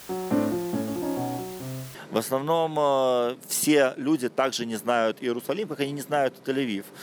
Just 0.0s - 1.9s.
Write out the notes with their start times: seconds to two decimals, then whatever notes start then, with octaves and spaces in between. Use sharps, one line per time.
0.09 F#3
0.30 A2 C4 D4
0.52 F3
0.73 A2 C#4
0.88 C#4
0.96 F3
1.02 C#4 D#4
1.16 B2
1.38 F#3
1.60 C3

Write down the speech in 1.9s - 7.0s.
В основном э, все люди также не знают Иерусалим, как они не знают Тель-Авив.